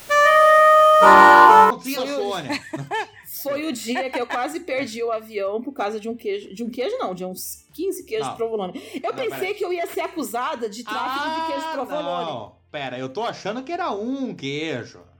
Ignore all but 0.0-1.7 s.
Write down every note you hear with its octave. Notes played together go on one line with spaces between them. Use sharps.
D5
D#5
G3 D4 F4 A#4
A#4
A4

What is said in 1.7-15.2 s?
Não tinha Foi o- Sônia. Foi o dia que eu quase perdi o avião por causa de um queijo. De um queijo, não, de uns 15 queijos Não. provolone. Eu Não, pensei peraí. que eu ia ser acusada de tráfico de queijo provolone. Ah, não. Pera, eu tô achando que era um queijo.